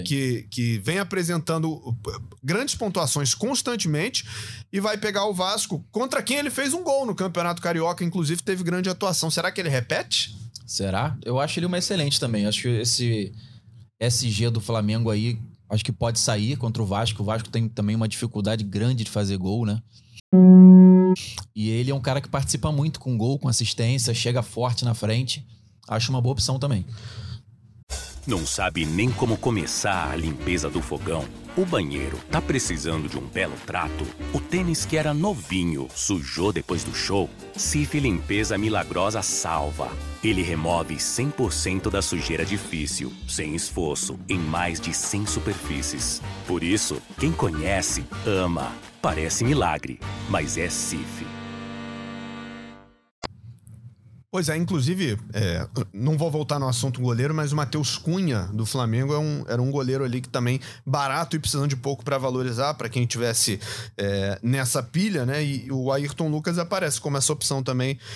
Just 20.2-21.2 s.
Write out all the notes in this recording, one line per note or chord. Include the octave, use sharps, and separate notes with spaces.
F#3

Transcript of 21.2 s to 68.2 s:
E ele é um cara que participa muito com gol, com assistência, chega forte na frente. Acho uma boa opção também. Não sabe nem como começar a limpeza do fogão? O banheiro tá precisando de um belo trato? O tênis que era novinho sujou depois do show? Cif Limpeza Milagrosa salva. Ele remove 100% da sujeira difícil, sem esforço, em mais de 100 superfícies. Por isso, quem conhece, ama. Parece milagre, mas é Cif. Pois é, inclusive, é, não vou voltar no assunto goleiro, mas o Matheus Cunha do Flamengo é um- era um goleiro ali que também barato e precisando de pouco pra valorizar, pra quem tivesse é, nessa pilha, né? E o Ayrton Lucas aparece como essa opção também.